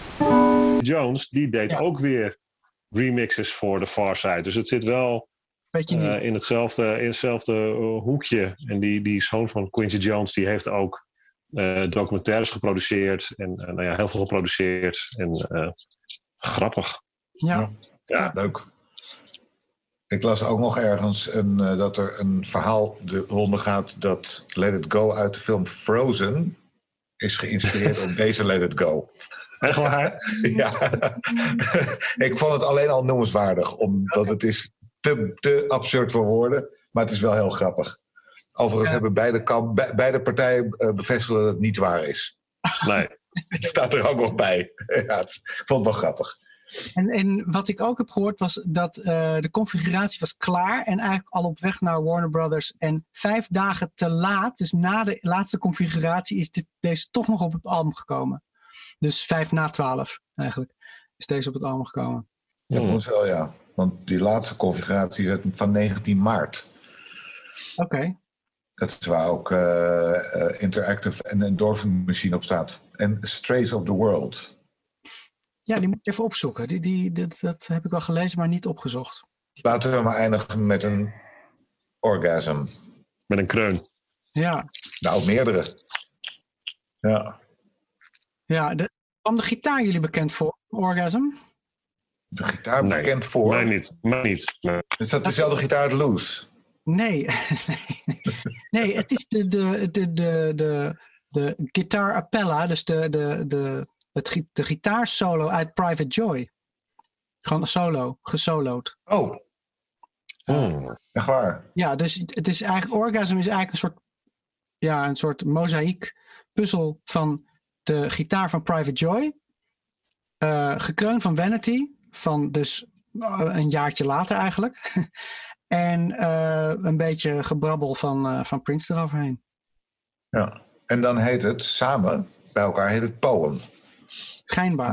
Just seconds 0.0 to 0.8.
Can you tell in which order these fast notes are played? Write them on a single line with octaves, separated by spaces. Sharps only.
D4 G#4 B3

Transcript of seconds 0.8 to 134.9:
Jones, die deed Ja. ook weer remixes voor de Far Side. Dus het zit wel in hetzelfde, in hetzelfde hoekje. En die, die zoon van Quincy Jones, die heeft ook documentaires geproduceerd. En nou ja, heel veel geproduceerd. En grappig. Ja. Ja. Leuk. Ik las ook nog ergens een, uh, dat er een verhaal de ronde gaat dat Let It Go uit de film Frozen is geïnspireerd op deze Let It Go. Echt waar? ja. ik vond het alleen al noemenswaardig, omdat het is te, te absurd voor woorden, maar het is wel heel grappig. Overigens Ja. hebben beide, kamp, be- beide partijen uh, bevestigd dat het niet waar is. Nee. Het staat er ook nog bij. ja, het, ik vond het wel grappig. En, en wat ik ook heb gehoord was dat uh, de configuratie was klaar en eigenlijk al op weg naar Warner Brothers. En vijf dagen te laat, dus na de laatste configuratie, is dit, deze toch nog op het album gekomen. Dus vijf na twaalf eigenlijk is deze op het album gekomen. Ja, moet wel ja. Want die laatste configuratie is van 19 maart. Oké. Okay. Dat is waar ook uh, uh, Interactive en Endorphin Machine op staat. En Strays of the World. Ja, die moet je even opzoeken. Die, die, dat, dat heb ik wel gelezen, maar niet opgezocht. Laten we maar eindigen met een orgasm. Met een kreun. Ja. Nou, meerdere. Ja. Ja, de, kwam de gitaar jullie bekend voor, orgasm? De gitaar nee, bekend voor? Mij niet. Mij niet. Nee. Is dat dezelfde gitaar uit Loose? Nee. nee, het is de, de, de, de, de, de guitar appella, dus de, de, de, het, de gitaarsolo uit Private Joy. Gewoon solo, gesoloed. Oh. oh. Echt waar? Ja, dus het is eigenlijk, Orgasm is eigenlijk een soort, ja, een soort mozaïek puzzel van de gitaar van Private Joy. Uh, gekreund van Vanity, van dus uh, een jaartje later eigenlijk. en uh, een beetje gebrabbel van, van Prince eroverheen. Ja, en dan heet het samen, bij elkaar heet het Poem. Schijnbaar.